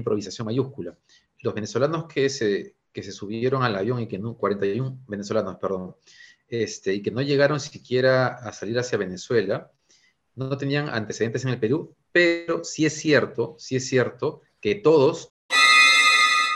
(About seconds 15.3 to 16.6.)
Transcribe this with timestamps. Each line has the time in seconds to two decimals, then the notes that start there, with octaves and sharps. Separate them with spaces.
15.53 D#6 E6 A6 B6 C7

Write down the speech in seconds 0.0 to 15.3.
improvisación mayúscula. Los venezolanos que se, que se subieron al avión y que no, 41 venezolanos, perdón, este, y que no llegaron siquiera a salir hacia Venezuela, no tenían antecedentes en el Perú, pero sí es cierto, sí es cierto que todos